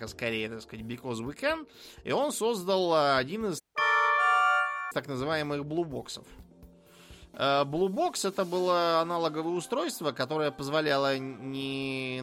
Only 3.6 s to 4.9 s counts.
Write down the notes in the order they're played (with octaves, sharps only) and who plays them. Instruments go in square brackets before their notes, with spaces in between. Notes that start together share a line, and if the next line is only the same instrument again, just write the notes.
[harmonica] A4 A#4 [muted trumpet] D5 [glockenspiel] C#6 A6 D7
[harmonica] F#5 F6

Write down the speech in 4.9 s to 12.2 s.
так называемых блубоксов. Блубокс это было аналоговое устройство, которое позволяло не